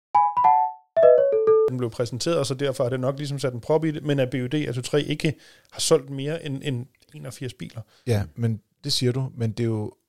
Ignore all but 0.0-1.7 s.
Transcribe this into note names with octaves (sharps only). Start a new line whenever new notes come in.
G#5 B5
B5
F#5 A5
E5
B4 D#5
C#5
A4
A4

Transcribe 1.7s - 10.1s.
den blev præsenteret, så derfor har det nok ligesom sat en prop i det, men at BUD altså 3 ikke har solgt mere end, end 81 biler. Ja, men det siger du, men det er jo